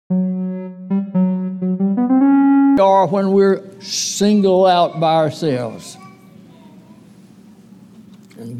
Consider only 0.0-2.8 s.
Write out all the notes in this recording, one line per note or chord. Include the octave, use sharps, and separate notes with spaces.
F#3
G3
F#3
F#3
G3
B3
C4
C#4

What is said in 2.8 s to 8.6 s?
are when we're single out by ourselves. And